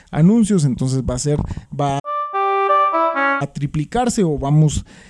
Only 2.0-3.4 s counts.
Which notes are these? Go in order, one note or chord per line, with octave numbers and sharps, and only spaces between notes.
D5
G4
D5
E4
C#4